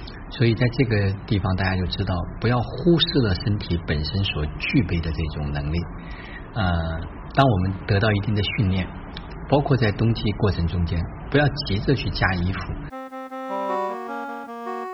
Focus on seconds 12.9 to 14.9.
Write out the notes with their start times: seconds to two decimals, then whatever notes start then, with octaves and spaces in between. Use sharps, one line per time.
12.91 C4
13.11 C4
13.31 C4
13.49 G3
13.69 F#4
13.89 A#3
14.08 C#4
14.28 A#3
14.47 A#3
14.66 F#4